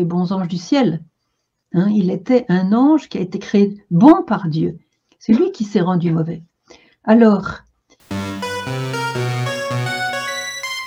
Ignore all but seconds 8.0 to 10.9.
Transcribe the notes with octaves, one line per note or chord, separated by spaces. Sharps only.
G2
B4
C3
A#4
B2
C#5
B2
F#5
C#5
B6
C6